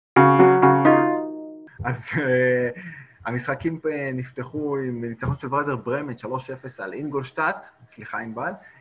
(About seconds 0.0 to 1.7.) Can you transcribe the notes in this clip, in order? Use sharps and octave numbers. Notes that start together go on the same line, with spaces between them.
C#3 F#4
F#3 F#4
C#3 F#4
D#4 F4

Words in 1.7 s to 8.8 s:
אז אה, המשחקים אה, נפתחו עם ניצחון של ורדר ברמן, 3-0 על אינגולשטאט, סליחה ענבל,